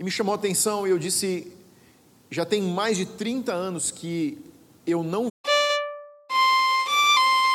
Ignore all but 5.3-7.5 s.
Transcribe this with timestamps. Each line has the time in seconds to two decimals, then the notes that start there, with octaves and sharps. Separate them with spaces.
5.46 D5
6.32 C6
6.89 D6
7.17 C6